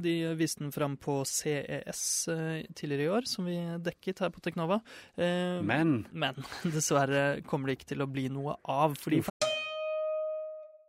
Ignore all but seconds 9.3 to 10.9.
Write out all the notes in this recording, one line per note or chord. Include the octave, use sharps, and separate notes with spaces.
D#5